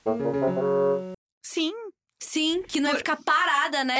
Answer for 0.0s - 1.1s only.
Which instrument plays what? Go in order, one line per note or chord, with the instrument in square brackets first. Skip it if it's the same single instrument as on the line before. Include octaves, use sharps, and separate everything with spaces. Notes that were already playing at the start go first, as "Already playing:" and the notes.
[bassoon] A2 [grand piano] A#3
[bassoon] A#2 [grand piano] C#3
[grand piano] C#3
[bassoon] C3
[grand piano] F#3
[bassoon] C3
C#3